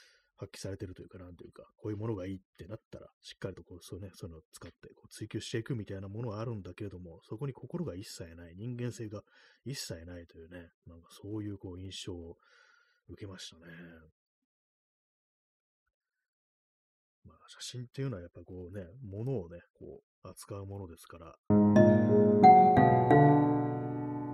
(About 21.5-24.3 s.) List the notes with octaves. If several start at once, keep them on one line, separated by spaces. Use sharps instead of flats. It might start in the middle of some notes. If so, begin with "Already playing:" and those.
Already playing: G#2 G#3
A#2 D#5
G#3
F#3 F#5
B2 F5
D3 F5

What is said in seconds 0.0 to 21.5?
発揮されてるというか、なんというか、こういうものがいいってなったら、しっかりとこう、そうね、そういうのを使ってこう追求していくみたいなものはあるんだけれども、そこに心が一切ない、人間性が一切ないというね、なんかそういうこう印象を受けましたね。まあ、写真っていうのはやっぱこうね、物をね、こう、扱うものですから、